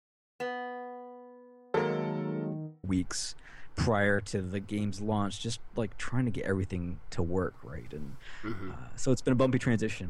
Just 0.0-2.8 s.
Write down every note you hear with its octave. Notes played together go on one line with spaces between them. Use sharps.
B3
D#3 F#3 G#3 A#3 A4 A#4